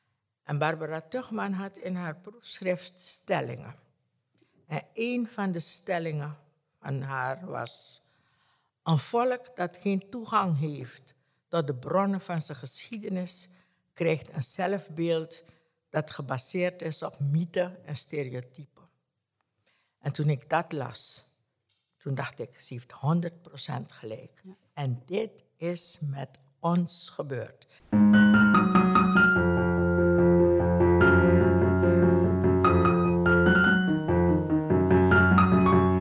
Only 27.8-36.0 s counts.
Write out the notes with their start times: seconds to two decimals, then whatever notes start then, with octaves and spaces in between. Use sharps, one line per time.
27.93 G#2
28.13 G#2 F#6
28.34 G#2 F6
28.54 F#3 D#6
28.75 F#3 D#6
28.95 F#3 D#6
29.15 F#3 F6
29.36 F2
29.57 F2
29.78 F2
29.98 F3
30.18 F2
30.39 F3
30.60 F2
30.80 F2
31.01 F#2 F6
31.21 F3
31.41 F#2
31.62 F#2
31.83 F3
32.02 F#2
32.24 F#2
32.44 F#2
32.64 F2 D#6
32.85 F2 D#6
33.05 F2
33.26 F2 F6
33.46 F#3 F#6
33.55 F6
33.64 F#3 F#6
33.88 D#3
34.08 F2
34.29 D#3
34.50 D#3
34.70 F#2
34.91 F#2
35.11 F#2 F6
35.31 F#3
35.38 D#6
35.52 F#2
35.66 C#6
35.72 F#2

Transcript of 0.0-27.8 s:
En Barbara Tuchman had in haar proefschrift stellingen. En een van de stellingen van haar was: Een volk dat geen toegang heeft tot de bronnen van zijn geschiedenis, krijgt een zelfbeeld dat gebaseerd is op mythen en stereotypen. En toen ik dat las, toen dacht ik, ze heeft 100% gelijk. En dit is met ons gebeurd.